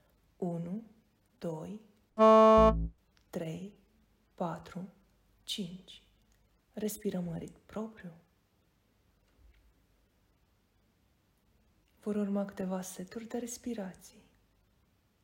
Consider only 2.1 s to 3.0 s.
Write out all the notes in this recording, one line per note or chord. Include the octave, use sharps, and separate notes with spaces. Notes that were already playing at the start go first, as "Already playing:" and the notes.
A3
A1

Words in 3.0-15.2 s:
3, 4, 5. Respirăm în ritm propriu. Vor urma câteva seturi de respirații